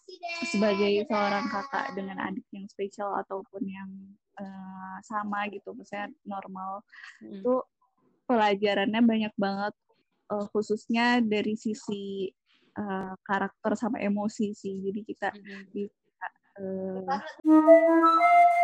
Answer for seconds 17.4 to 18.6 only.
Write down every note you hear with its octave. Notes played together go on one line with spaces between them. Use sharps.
D#4
E5
E4
E6
F5
F5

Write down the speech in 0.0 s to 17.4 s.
sebagai seorang kakak dengan adik yang spesial ataupun yang eh, sama gitu misalnya normal Mm-mm. itu pelajarannya banyak banget eh, khususnya dari sisi eh, karakter sama emosi sih jadi kita Mm-mm. bisa eh,